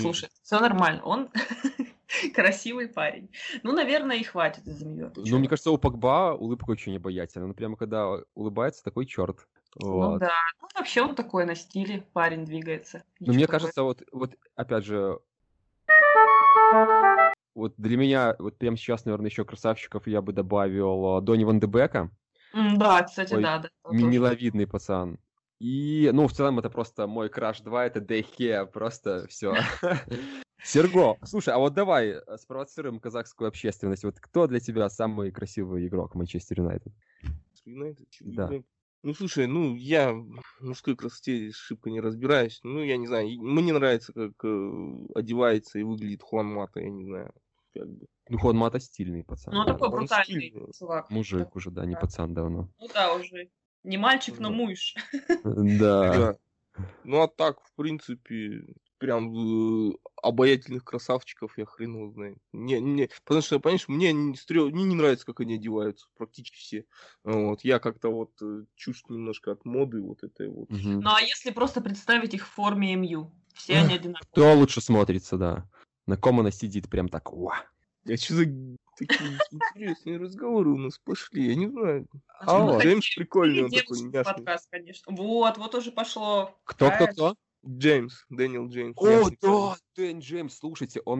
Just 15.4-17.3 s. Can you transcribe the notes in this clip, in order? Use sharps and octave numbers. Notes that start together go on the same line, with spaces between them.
D#5
D5
A4
C#6
C#6
A4
A3
A4
G4
E5